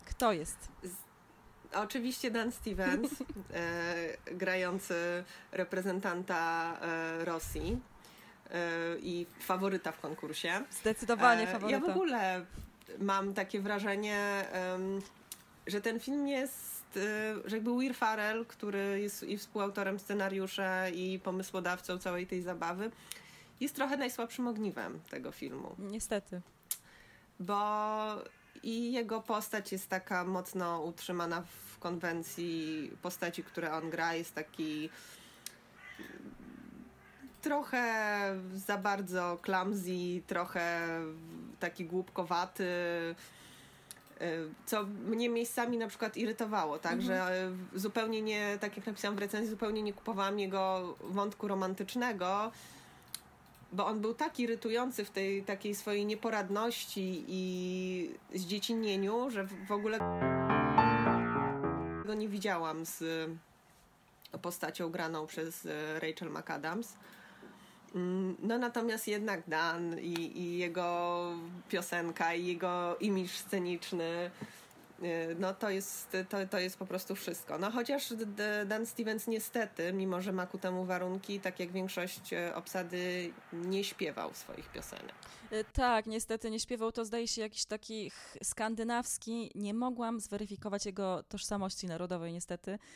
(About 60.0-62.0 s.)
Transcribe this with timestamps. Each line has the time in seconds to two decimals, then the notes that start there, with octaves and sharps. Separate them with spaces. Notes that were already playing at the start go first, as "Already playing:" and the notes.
Already playing: F2
60.21 C3
60.50 D2
60.78 A#2 A5
61.06 A#1
61.35 C#3
61.63 E2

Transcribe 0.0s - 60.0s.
Kto jest? Oczywiście Dan Stevens, e, grający reprezentanta e, Rosji e, i faworyta w konkursie. Zdecydowanie faworyta. Ja w ogóle mam takie wrażenie, że ten film jest, e, że jakby Will Farrell, który jest i współautorem scenariusza i pomysłodawcą całej tej zabawy, jest trochę najsłabszym ogniwem tego filmu. Niestety. Bo i jego postać jest taka mocno utrzymana w konwencji postaci, które on gra, jest taki trochę za bardzo clumsy, trochę taki głupkowaty, co mnie miejscami na przykład irytowało, tak, mhm. że zupełnie nie, tak jak napisałam w recenzji, zupełnie nie kupowałam jego wątku romantycznego, bo on był tak irytujący w tej takiej swojej nieporadności i zdziecinieniu, że w ogóle